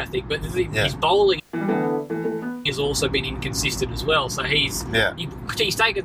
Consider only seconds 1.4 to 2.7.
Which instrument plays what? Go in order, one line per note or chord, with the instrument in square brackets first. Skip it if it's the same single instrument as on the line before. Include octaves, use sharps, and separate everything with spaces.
[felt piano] E3
G3
[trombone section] D3 B3 E4 A4 [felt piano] E3 A3
[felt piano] E3 A3
E3 A3
B3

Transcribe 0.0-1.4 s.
I think, but the, Yeah. his bowling